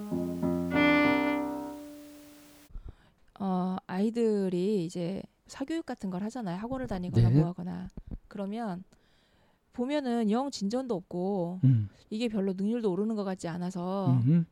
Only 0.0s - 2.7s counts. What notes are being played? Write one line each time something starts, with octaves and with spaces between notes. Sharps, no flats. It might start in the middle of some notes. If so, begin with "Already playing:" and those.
Already playing: G#3
F2
F2
C2 D4
C2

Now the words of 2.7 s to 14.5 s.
어, 아이들이 이제 사교육 같은 걸 하잖아요. 학원을 다니거나 네. 뭐 하거나. 그러면 보면은 영 진전도 없고 음. 이게 별로 능률도 오르는 것 같지 않아서 음.